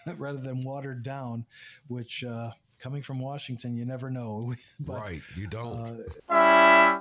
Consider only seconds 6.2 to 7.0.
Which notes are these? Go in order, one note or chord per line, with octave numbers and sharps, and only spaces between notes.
G3 C#4 E4 E5